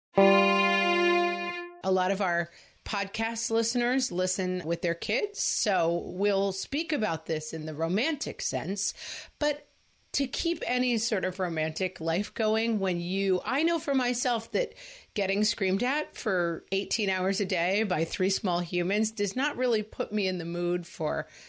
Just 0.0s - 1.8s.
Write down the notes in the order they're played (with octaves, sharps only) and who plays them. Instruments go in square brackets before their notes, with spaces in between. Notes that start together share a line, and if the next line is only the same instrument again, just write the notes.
[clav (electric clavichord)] G3 [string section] F4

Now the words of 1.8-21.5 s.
A lot of our podcast listeners listen with their kids, so we'll speak about this in the romantic sense. But to keep any sort of romantic life going when you I know for myself that getting screamed at for 18 hours a day by three small humans does not really put me in the mood for